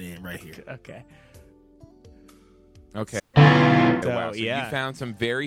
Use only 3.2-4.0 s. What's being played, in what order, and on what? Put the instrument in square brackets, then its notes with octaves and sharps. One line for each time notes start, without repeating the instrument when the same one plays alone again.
[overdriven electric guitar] B1 E3 [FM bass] D3 [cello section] C#4 F4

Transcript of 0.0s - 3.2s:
in right here. Okay. Okay,